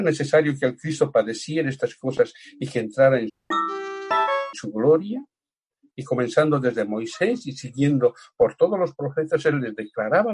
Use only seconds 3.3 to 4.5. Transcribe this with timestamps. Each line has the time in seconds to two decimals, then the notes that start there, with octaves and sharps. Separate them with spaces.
3.50 E4 D6 E6
3.67 G4
4.11 E5 A5 B5
4.28 C#5 C#6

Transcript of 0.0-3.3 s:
necesario que el Cristo padeciera estas cosas y que entrara en